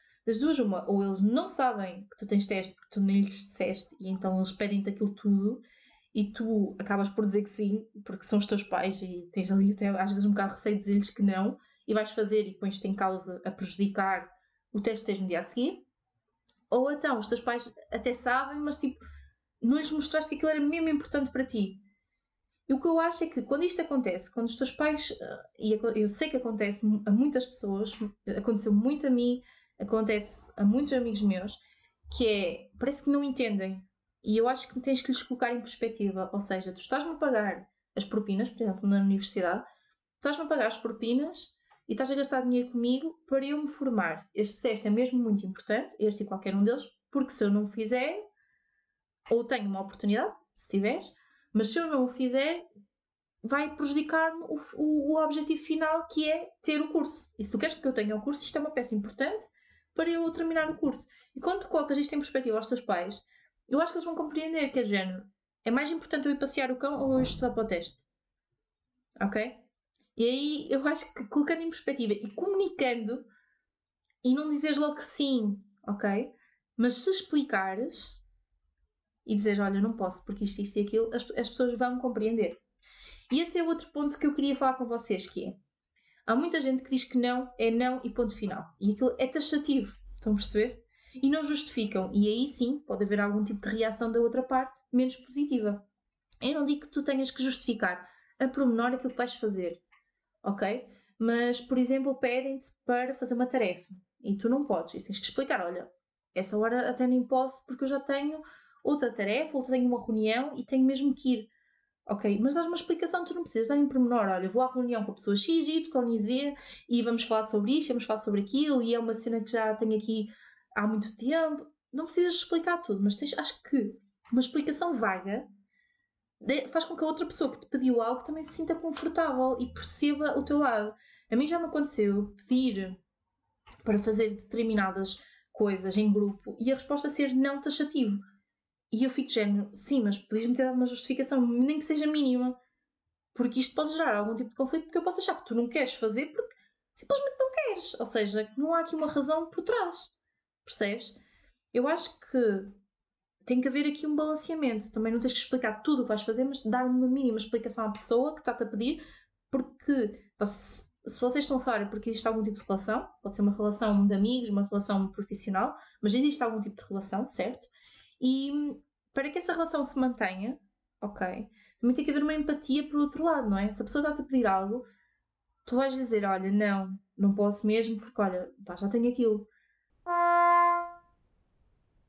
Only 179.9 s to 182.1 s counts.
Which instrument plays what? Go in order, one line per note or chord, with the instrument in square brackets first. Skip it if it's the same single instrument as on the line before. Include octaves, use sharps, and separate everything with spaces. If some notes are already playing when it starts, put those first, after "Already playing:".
[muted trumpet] F4